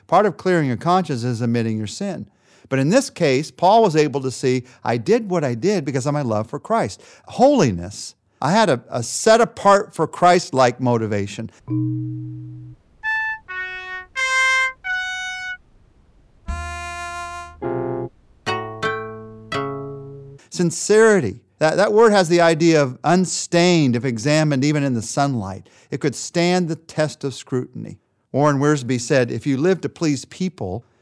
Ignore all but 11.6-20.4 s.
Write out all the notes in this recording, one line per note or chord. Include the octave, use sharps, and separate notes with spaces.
B2 D#4
A5
F#4
C5
F#5
D#2 F4
B1 C3 F4 G#4
A2 F#4 A#5
A3 G5
C#3 E5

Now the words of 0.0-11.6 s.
Part of clearing your conscience is admitting your sin. But in this case, Paul was able to see I did what I did because of my love for Christ. Holiness. I had a, a set apart for Christ like motivation.